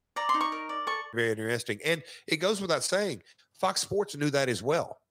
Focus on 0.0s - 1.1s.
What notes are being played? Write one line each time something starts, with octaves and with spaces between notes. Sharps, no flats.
D5 A#5
C6
D#4
C#6
A#4
D5
A4 C#6